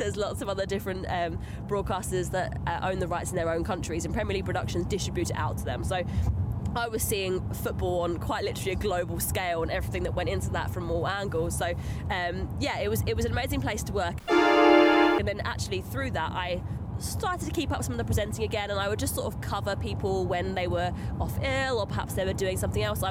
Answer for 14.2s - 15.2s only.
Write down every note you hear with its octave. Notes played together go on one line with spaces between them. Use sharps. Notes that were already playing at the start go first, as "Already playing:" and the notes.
D#4 F4 G#4 A4 D5 F5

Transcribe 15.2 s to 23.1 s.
And then actually through that, I started to keep up some of the presenting again and I would just sort of cover people when they were off ill or perhaps they were doing something else I